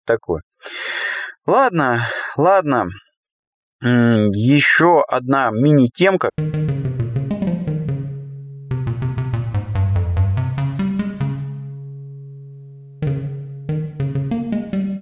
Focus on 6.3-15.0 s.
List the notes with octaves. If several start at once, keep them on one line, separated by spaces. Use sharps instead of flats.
D#3
D#3
C#3
C3
A#2
C#3
G#3
G3
F3
D#3
C#3
C3
A#2
C3
C3
A#2
G#2
G2
F2
G2
C3
C#3
G3
G#3
C#3
D#3
C#3
D#3
C#3
C#3
A#3
G#3
G3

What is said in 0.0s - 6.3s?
такое. Ладно, ладно. Еще одна мини-темка,